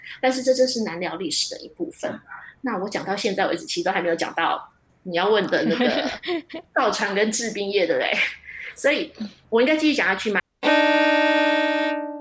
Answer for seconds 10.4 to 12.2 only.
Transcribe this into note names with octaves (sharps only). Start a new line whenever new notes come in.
D4 D#4